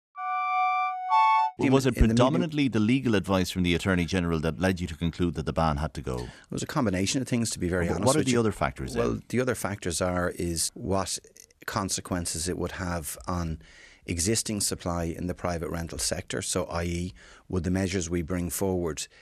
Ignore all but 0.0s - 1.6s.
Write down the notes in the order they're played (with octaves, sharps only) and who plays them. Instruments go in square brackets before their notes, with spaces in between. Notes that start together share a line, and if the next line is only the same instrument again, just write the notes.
[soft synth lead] F#5 [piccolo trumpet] D6
[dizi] A5 [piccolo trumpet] C#6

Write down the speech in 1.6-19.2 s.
Well, was it predominantly the, the, legal advice from the Attorney General that led you to conclude that the ban had to go? It was a combination of things, to be very well, honest. What are the you. other factors? Well, then? the other factors are is what consequences it would have on existing supply in the private rental sector. So, i.e., would the measures we bring forward